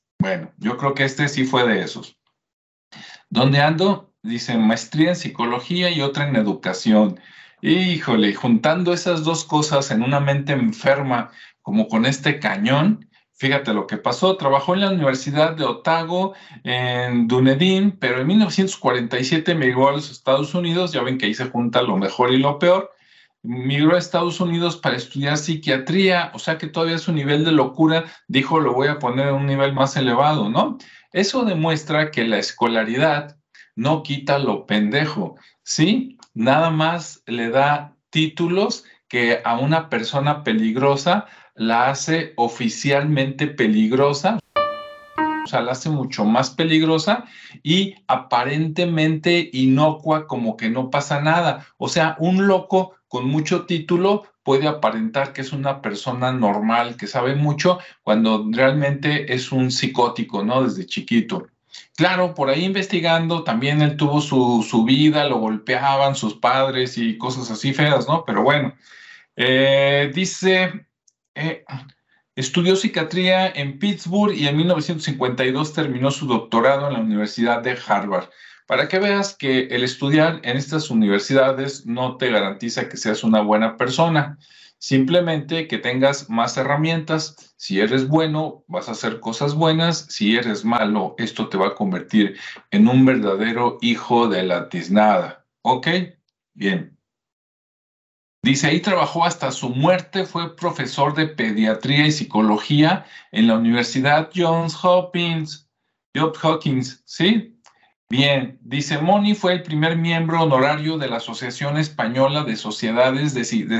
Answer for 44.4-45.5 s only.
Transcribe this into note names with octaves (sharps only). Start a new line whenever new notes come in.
D5
D#4